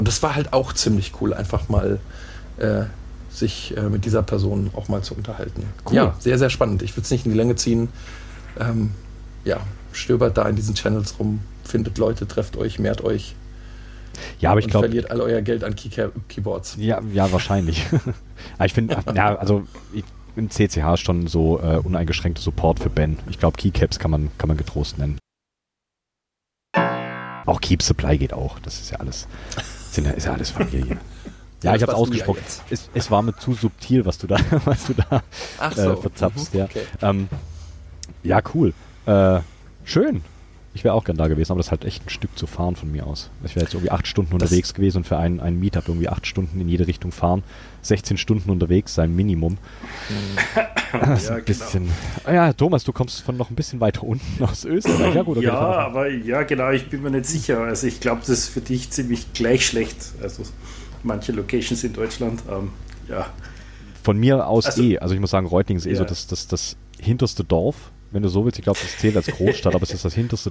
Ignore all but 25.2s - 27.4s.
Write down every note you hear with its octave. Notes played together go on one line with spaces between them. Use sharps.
B1 C#5 A5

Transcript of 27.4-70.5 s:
Auch Keep Supply geht auch. Das ist ja alles, sind, ist ja alles Familie. Ja, ich habe es ausgesprochen. Es, es, war mir zu subtil, was du da, was du da so. äh, verzapfst. Mhm. Ja. Okay. Ähm, ja, cool. Äh, schön. Ich wäre auch gern da gewesen, aber das ist halt echt ein Stück zu fahren von mir aus. Ich wäre jetzt irgendwie acht Stunden das unterwegs gewesen und für einen, einen Meetup irgendwie acht Stunden in jede Richtung fahren. 16 Stunden unterwegs sein Minimum. Das ja, ein bisschen. Genau. Ja, Thomas, du kommst von noch ein bisschen weiter unten aus Österreich. Ja, gut, ja aber ja, genau, ich bin mir nicht sicher. Also ich glaube, das ist für dich ziemlich gleich schlecht. Also manche Locations in Deutschland. Ähm, ja. Von mir aus also, eh. Also ich muss sagen, Reutlingen ist eh ja. so das, das, das hinterste Dorf. Wenn du so willst, ich glaube, das zählt als Großstadt, aber es ist das hinterste